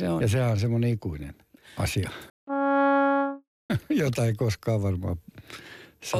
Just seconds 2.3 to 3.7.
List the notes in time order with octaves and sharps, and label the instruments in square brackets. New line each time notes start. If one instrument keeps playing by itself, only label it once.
[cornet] C#4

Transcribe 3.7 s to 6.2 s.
jota ei koskaan varmaan saa.